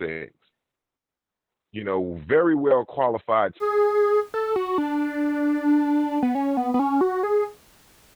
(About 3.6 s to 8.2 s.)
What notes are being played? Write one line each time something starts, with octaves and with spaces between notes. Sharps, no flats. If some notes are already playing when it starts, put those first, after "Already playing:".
Already playing: G#4
A4
F#4
D4
B3
C#4
B3
B3
C#4
F#4
G#4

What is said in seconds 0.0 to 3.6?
things. You know, very well qualified